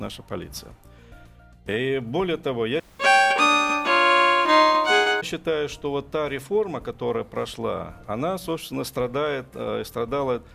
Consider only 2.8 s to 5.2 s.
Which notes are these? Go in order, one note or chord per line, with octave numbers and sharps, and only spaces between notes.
C#5 G5
D4 D#6
F4 C#5
D#4 C6
G#4 F#5